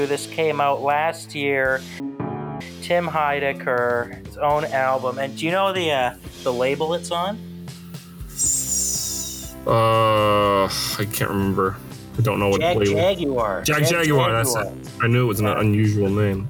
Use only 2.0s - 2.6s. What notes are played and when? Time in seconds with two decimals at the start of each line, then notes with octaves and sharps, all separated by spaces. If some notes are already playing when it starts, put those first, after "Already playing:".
Already playing: C#3
2.20 D2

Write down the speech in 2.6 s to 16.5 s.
Tim Heidecker, his own album. And do you know the uh, the label it's on? Uh, I can't remember. I don't know what Jag label. Jaguar. Jagjaguwar. That's it. I knew it was an unusual name.